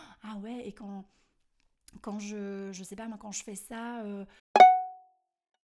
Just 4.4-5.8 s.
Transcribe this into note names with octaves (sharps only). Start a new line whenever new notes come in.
F#5 G#5